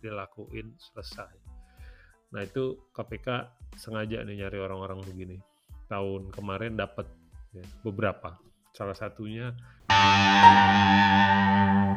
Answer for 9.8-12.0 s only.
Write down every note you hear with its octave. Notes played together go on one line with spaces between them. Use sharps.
G2
A#5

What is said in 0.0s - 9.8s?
dilakuin selesai. Nah itu KPK sengaja nih nyari orang-orang begini. Tahun kemarin dapat ya, beberapa salah satunya